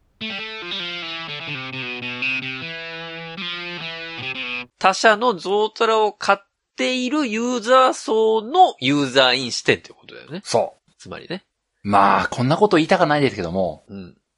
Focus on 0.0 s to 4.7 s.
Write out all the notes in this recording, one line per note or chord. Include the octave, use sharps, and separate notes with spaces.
A3
G3
A3
F3
G3
F3
E3
D3
E3
D3
C3
C3
B2
B2
C3
C3
E3
G3
F3
D3
E3
B2
C3
C3
B2